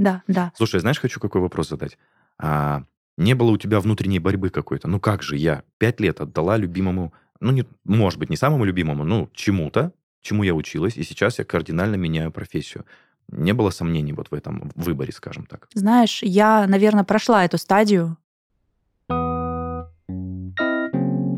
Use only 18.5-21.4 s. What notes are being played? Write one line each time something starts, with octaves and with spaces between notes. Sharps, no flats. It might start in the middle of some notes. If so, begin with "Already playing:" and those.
E2 B4 F#5 D#6
F#2
C4 E4 D#5 F6 A#6
C#3 F#3 A#3 C4 C#4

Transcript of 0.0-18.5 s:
да, да. Слушай, знаешь, хочу какой вопрос задать. А, не было у тебя внутренней борьбы какой-то? Ну как же я пять лет отдала любимому, ну, не, может быть, не самому любимому, ну, чему-то, чему я училась, и сейчас я кардинально меняю профессию. Не было сомнений вот в этом выборе, скажем так. Знаешь, я, наверное, прошла эту стадию